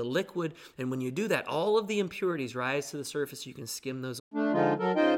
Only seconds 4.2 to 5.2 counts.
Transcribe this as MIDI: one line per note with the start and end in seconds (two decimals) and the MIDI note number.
4.34 4.52 57
4.34 4.52 62
4.53 4.74 50
4.53 4.74 53
4.53 4.74 56
4.53 4.74 63
4.53 4.74 65
4.79 4.92 54
4.79 4.92 69
4.79 4.92 70
4.96 5.15 49
4.96 5.15 63
4.96 5.15 65
4.96 5.15 72
4.96 5.15 75
4.96 5.15 79